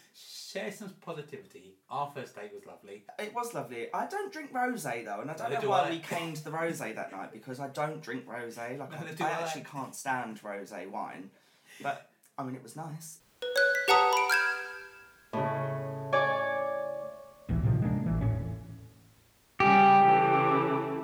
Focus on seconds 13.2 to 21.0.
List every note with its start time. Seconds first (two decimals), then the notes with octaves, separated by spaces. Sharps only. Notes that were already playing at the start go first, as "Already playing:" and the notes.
13.42 B4
13.56 C#5 F#6
13.75 B6
13.88 G4 B4 F#5 A5 A#5 D#6
14.13 B5 D7
14.30 F6 G6 G#6 E7
15.33 A2 C#3
16.13 C#5 D5 G#5 D6
17.49 A1 D2 E3
17.63 A2 C3 D#3 F3
17.82 G#3 A#3 D4
18.06 A1 E3
18.21 E1 A2 C#4
19.60 C#3 G3 G4 G#4
20.02 C#3 E3 A3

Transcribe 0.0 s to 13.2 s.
share some positivity. Our first date was lovely. It was lovely. I don't drink rosé though, and I don't Neither know do why I. we came to the rosé that night because I don't drink rosé. Like Neither I, I I. actually can't stand rosé wine, but I mean it was nice.